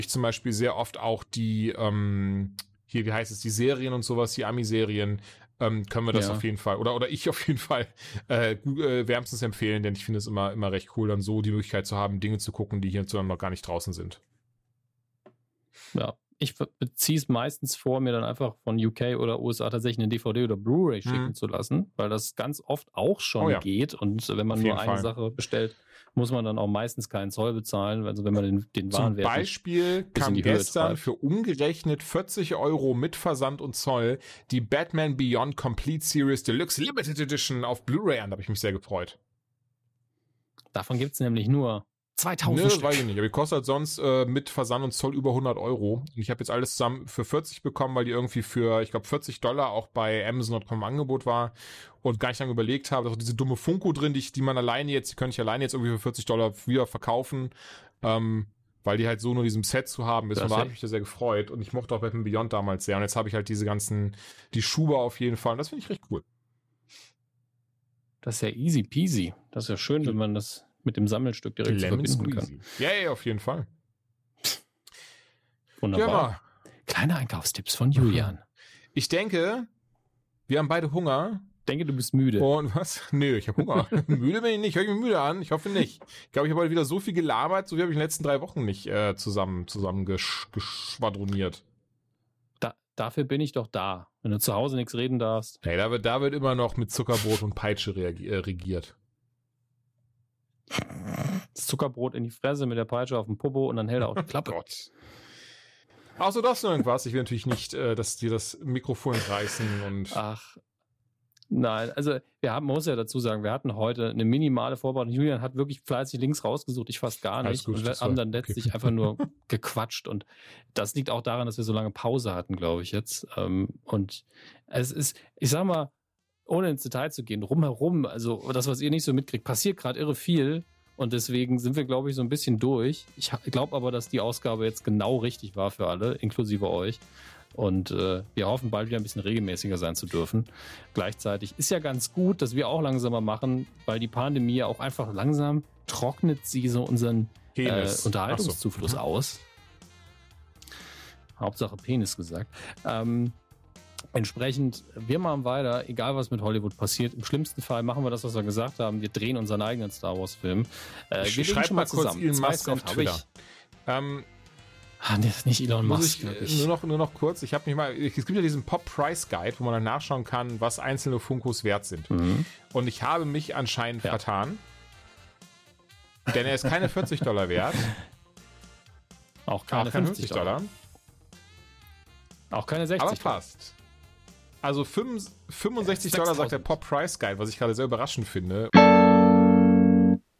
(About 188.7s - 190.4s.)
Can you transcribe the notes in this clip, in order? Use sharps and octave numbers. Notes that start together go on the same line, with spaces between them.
F#2 A#3 A4 D5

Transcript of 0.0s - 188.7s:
ich zum Beispiel sehr oft auch die, ähm, hier, wie heißt es, die Serien und sowas, die Ami-Serien, ähm, können wir das ja. auf jeden Fall, oder, oder ich auf jeden Fall, äh, äh, wärmstens empfehlen, denn ich finde es immer, immer recht cool, dann so die Möglichkeit zu haben, Dinge zu gucken, die hier noch gar nicht draußen sind. Ja, ich beziehe es meistens vor, mir dann einfach von UK oder USA tatsächlich eine DVD oder Blu-ray schicken mhm. zu lassen, weil das ganz oft auch schon oh ja. geht. Und wenn man nur eine Fall. Sache bestellt, muss man dann auch meistens keinen Zoll bezahlen, also wenn man den, den Warenwert. Zum Beispiel kam gestern für umgerechnet 40 Euro mit Versand und Zoll die Batman Beyond Complete Series Deluxe Limited Edition auf Blu-ray an. Da habe ich mich sehr gefreut. Davon gibt's nämlich nur 2000 nee, das weiß ich nicht. Aber die kostet halt sonst äh, mit Versand und Zoll über 100 Euro. Ich habe jetzt alles zusammen für 40 bekommen, weil die irgendwie für, ich glaube, 40 Dollar auch bei Amazon.com im Angebot war und gar nicht lange überlegt habe. Da ist diese dumme Funko drin, die, die man alleine jetzt, die könnte ich alleine jetzt irgendwie für 40 Dollar wieder verkaufen. Ähm, weil die halt so nur diesem Set zu haben ist. und da habe ich mich da sehr gefreut. Und ich mochte auch Batman Beyond damals sehr. Und jetzt habe ich halt diese ganzen, die Schuhe auf jeden Fall. Und das finde ich recht cool. Das ist ja easy peasy. Das ist ja schön, wenn man das mit dem Sammelstück direkt Lemon verbinden kann. Ja, ja, auf jeden Fall. Wunderbar. Ja, Kleine Einkaufstipps von Julian. Ich denke, wir haben beide Hunger. Ich denke, du bist müde. Und was? Nö, ich habe Hunger. müde bin ich nicht. Hör ich mich müde an? Ich hoffe nicht. Ich glaube, ich habe heute wieder so viel gelabert, so wie habe ich in den letzten drei Wochen nicht äh, zusammen zusammen gesch geschwadroniert. Da, dafür bin ich doch da. Wenn du zu Hause nichts reden darfst. Hey, da wird, da wird immer noch mit Zuckerbrot und Peitsche äh, regiert das Zuckerbrot in die Fresse mit der Peitsche auf dem Popo und dann hält er auch die Klappe. Gott. Außer das noch irgendwas. Ich will natürlich nicht, äh, dass dir das Mikrofon reißen und. Ach. Nein, also wir haben, muss ja dazu sagen, wir hatten heute eine minimale Vorbereitung. Julian hat wirklich fleißig links rausgesucht, ich fast gar nicht. Gut, und wir haben dann letztlich okay. einfach nur gequatscht. Und das liegt auch daran, dass wir so lange Pause hatten, glaube ich, jetzt. Ähm, und es ist, ich sag mal, ohne ins Detail zu gehen, rumherum, also das, was ihr nicht so mitkriegt, passiert gerade irre viel. Und deswegen sind wir, glaube ich, so ein bisschen durch. Ich glaube aber, dass die Ausgabe jetzt genau richtig war für alle, inklusive euch. Und äh, wir hoffen, bald wieder ein bisschen regelmäßiger sein zu dürfen. Gleichzeitig ist ja ganz gut, dass wir auch langsamer machen, weil die Pandemie ja auch einfach langsam trocknet sie so unseren äh, Unterhaltungszufluss so. Aus. Hauptsache Penis gesagt. Ähm, Entsprechend, wir machen weiter, egal was mit Hollywood passiert. Im schlimmsten Fall machen wir das, was wir gesagt haben. Wir drehen unseren eigenen Star Wars Film. Äh, wir schreiben schon mal zusammen. Elon Musk auf Twitter. Ähm, Ah, nee, ist nicht Elon Musk. Ich, nur noch, nur noch kurz. Ich habe mich mal, es gibt ja diesen Pop Price Guide, wo man dann nachschauen kann, was einzelne Funkos wert sind. Mhm. Und ich habe mich anscheinend ja. vertan. Denn er ist keine 40 Dollar wert. Auch keine, Auch keine 50 Dollar. Dollar. Auch keine 60 Aber passt. Also 65 Dollar sagt der Pop Price Guide, was ich gerade sehr überraschend finde.